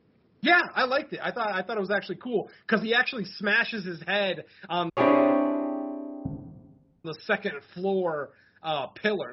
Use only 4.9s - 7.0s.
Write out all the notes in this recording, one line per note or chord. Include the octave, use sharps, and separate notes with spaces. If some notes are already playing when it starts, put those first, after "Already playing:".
C4 D4 E4 G4 G#4 C#5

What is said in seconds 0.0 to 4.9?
Yeah, I liked it. I thought I thought it was actually cool because he actually smashes his head on